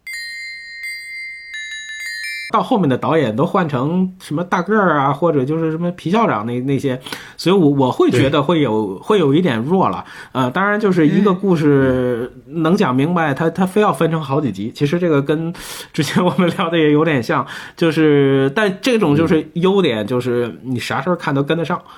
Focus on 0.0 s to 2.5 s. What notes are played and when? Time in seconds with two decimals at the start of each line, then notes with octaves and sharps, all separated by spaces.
0.07 C7
0.13 A#6
0.83 C7
1.54 A6
1.71 A6
1.89 A6
2.00 C7
2.06 A#6
2.24 D7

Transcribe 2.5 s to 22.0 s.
到后面的导演都换成什么大个儿啊，或者就是什么皮校长那那些，所以我我会觉得会有会有一点弱了。呃，当然就是一个故事能讲明白，他他非要分成好几集，其实这个跟之前我们聊的也有点像，就是但这种就是优点就是你啥时候看都跟得上。